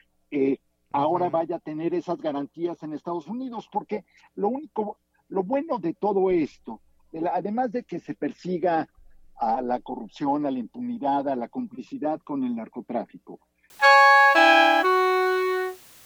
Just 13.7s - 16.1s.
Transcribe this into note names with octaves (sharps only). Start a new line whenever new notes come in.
C#5 G#5
D4 E4 G5 G#5
F#4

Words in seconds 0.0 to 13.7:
eh, ahora vaya a tener esas garantías en Estados Unidos, porque lo único, lo bueno de todo esto, además de que se persiga a la corrupción, a la impunidad, a la complicidad con el narcotráfico,